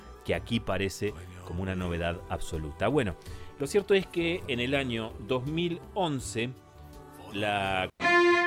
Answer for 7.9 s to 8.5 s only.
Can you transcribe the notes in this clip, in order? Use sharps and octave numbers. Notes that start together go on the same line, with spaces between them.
F4